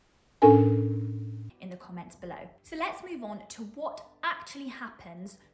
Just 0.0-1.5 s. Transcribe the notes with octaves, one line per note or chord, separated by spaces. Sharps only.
A2 C#4 D4 A4 A#4 G#5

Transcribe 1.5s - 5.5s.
in the comments below. So let's move on to what actually happens